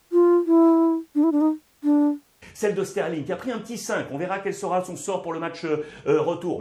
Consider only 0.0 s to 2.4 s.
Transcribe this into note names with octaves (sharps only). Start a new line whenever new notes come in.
F4
E4
D4
E4
D4
D#4
D4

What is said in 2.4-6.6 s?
Celle de Sterling qui a pris un petit 5. On verra quel sera son sort pour le match euh, euh, retour.